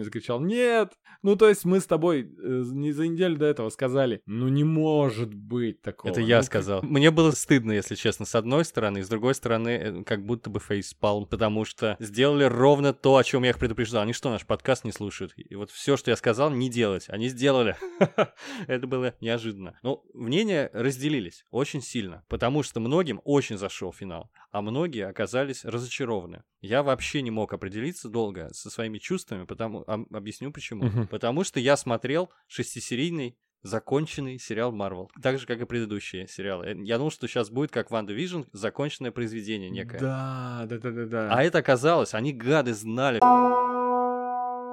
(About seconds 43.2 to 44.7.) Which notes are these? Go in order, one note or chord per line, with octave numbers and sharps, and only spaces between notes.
B3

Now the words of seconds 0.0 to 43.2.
закричал «Нет!» Ну, то есть мы с тобой э, не за неделю до этого сказали «Ну, не может быть такого». Это я ну, сказал. Мне было стыдно, если честно, с одной стороны, и с другой стороны, э, как будто бы фейспалм, потому что сделали ровно то, о чем я их предупреждал. Они что, наш подкаст не слушают? И вот все, что я сказал, не делать. Они сделали. Это было неожиданно. Но мнения разделились очень сильно, потому что многим очень зашел зашел финал, а многие оказались разочарованы. Я вообще не мог определиться долго со своими чувствами, потому объясню почему. Угу. Потому что я смотрел шестисерийный законченный сериал Марвел. Так же, как и предыдущие сериалы. Э, я думал, что сейчас будет, как WandaVision, законченное произведение некое. Да, да, да, да, да. А это оказалось, они гады знали,